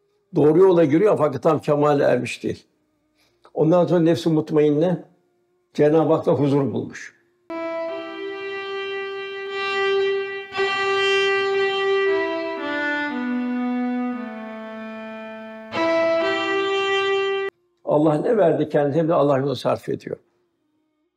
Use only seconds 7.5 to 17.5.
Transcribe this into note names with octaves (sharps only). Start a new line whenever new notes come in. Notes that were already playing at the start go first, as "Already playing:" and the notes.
Already playing: E4
G4
G4
G4
G4
E4
D4
B3
A3
E4
G4